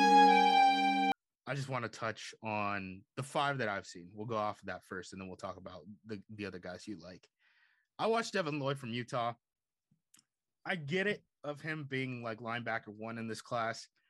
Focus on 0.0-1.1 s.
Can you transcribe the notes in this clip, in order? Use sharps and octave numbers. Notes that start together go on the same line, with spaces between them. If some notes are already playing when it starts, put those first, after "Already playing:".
Already playing: G3 C#4 A#4 G#5
G5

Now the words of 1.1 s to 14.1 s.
I just want to touch on the five that I've seen. We'll go off of that first, and then we'll talk about the, the other guys you like. I watched Devin Lloyd from Utah. I get it of him being like linebacker one in this class.